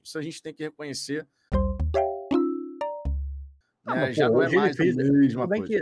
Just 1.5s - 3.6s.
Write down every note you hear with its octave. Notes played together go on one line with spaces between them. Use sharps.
A#1 D#2 G3 C5 C6
D#2
G4 C#5 E5 F5 G5
C#4 D#4 F4 E6
D5 A#5
C#2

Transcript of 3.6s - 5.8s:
não, né? já pô, não é mais fez, a mesma bem coisa.